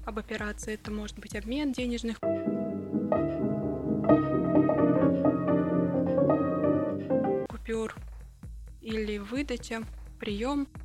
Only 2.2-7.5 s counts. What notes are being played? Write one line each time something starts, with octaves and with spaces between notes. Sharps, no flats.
G2 E4 E5
D#3 G#3 B3
G2
D#3 G#3 B3
D#5
D2 E4 E5
C3 D#3 G#3
D2
C3 D#3 G#3
E5
C#2 D#4 D#5
C3 F3 A#3
E5
C#2 D#4 D#5
D#5
C3 F3 A#3 D4 D5
C5
F2 C#4 C#5
C3 F3 D#4 D#5
F2 D4 D5
C3 F3
F2 C4 C5
C4 C5
D3 F#3 C#4 C#5
D#4 D#5
F2
D3 F#3 D4 D5
G2
E3 A3 C4 C5
G4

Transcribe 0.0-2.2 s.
об операции. Это может быть обмен денежных